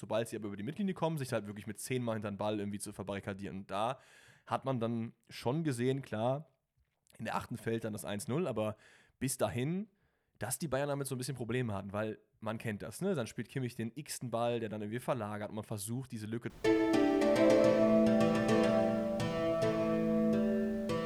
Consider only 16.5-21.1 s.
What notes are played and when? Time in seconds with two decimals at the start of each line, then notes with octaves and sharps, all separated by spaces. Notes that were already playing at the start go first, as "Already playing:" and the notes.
16.64 E4 A4
16.93 D4 G4
17.21 A3 D4
17.36 C4 E4
17.50 A3 D4
17.64 E3 A3
18.06 G3
18.20 E3
18.35 G3
18.48 E3 A3
18.63 G3
19.20 E3
19.62 E3 A3
20.33 G3
20.89 E3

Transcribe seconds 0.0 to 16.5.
Sobald sie aber über die Mittellinie kommen, sich halt wirklich mit zehnmal hinter den Ball irgendwie zu verbarrikadieren. Und da hat man dann schon gesehen, klar, in der achten fällt dann das 1-0, aber bis dahin, dass die Bayern damit so ein bisschen Probleme hatten, weil man kennt das, ne? Dann spielt Kimmich den x-ten Ball, der dann irgendwie verlagert und man versucht, diese Lücke